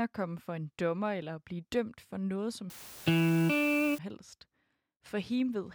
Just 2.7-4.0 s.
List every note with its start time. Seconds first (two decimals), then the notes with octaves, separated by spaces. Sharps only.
3.08 E3
3.49 D4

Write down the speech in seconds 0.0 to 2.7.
at komme for en dommer eller blive dømt for noget som